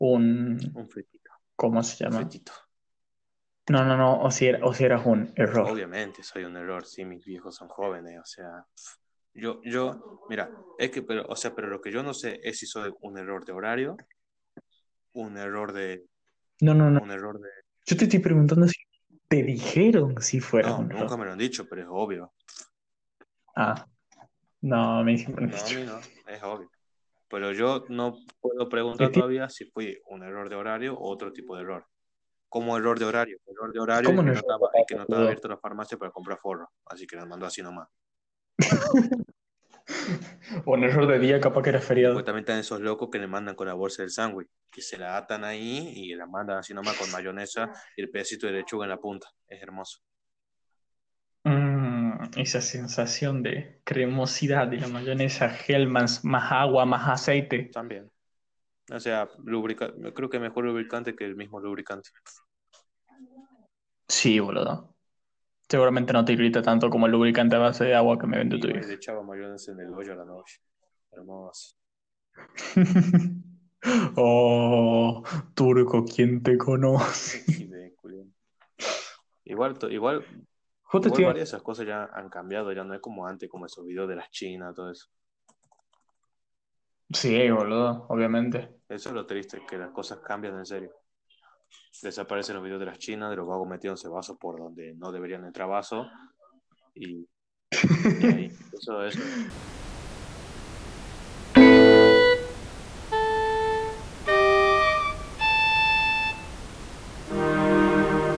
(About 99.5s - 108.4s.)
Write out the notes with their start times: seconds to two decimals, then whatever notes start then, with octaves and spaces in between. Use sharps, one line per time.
101.57 A2 C4 B4 C#7
103.12 A4
104.28 G4 D#5 D6
105.40 A5
107.30 D#3 G3 D#4 F4